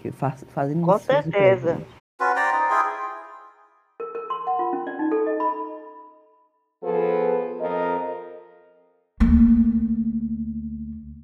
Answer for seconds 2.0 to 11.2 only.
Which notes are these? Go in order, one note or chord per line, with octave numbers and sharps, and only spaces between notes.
C#4 F4 F#4 B4
C5 D5 G5 A#5
D#4
E4 F4 G#4 G5
A#4
A#4
C6
F#5
F4
C#4
D5
D#4
A4
D#5
B5
F3 B3 G#4 A4 B4
F2 A#4 D#5
D2 A#3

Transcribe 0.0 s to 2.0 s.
Que faz, fazendo Com certeza.